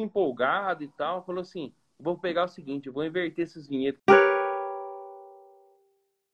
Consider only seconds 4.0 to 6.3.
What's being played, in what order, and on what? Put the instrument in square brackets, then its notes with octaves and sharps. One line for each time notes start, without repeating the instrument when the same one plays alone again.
[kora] G4 A#4 B4 C#5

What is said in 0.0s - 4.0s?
empolgado e tal, falou assim, vou pegar o seguinte, vou inverter esses vinhedos